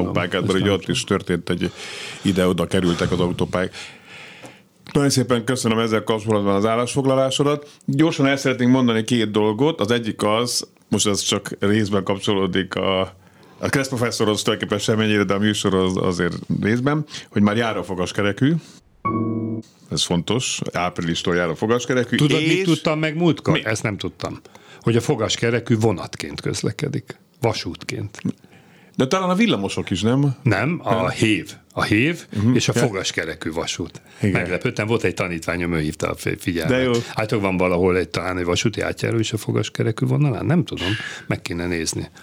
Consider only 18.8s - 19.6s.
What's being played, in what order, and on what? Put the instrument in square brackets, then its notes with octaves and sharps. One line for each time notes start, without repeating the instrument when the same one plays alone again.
[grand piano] A2 F#3 A#3 D#4 C#6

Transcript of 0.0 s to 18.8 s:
autópályákat, mert ugye nem ott is történt egy ide-oda kerültek az autópályák. Nagyon szépen köszönöm ezzel kapcsolatban az állásfoglalásodat. Gyorsan el szeretnénk mondani két dolgot. Az egyik az, most ez csak részben kapcsolódik a, a Kressz professzorhoz tulajdonképpen semennyire, de a műsorhoz azért részben, hogy már jár a fogaskerekű,